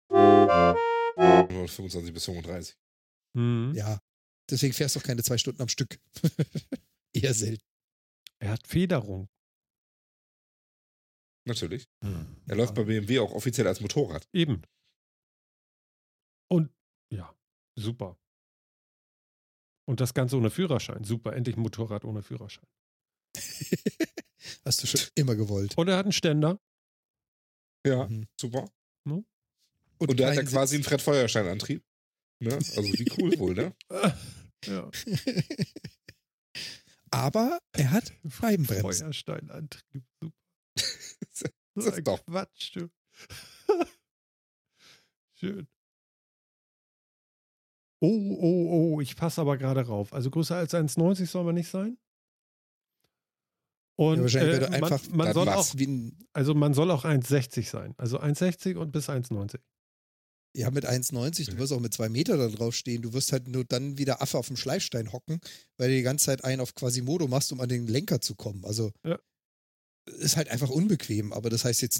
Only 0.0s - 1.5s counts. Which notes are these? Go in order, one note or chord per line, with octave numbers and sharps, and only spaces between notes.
G#2 F4 G4
F2 C5 D5 F5
A#4
F#2 F3 F#4 E5 G#5